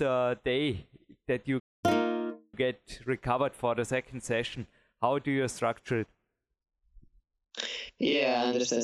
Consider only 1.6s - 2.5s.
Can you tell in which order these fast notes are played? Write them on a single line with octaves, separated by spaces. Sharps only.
F4 D#4 A#3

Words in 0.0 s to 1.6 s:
the day that you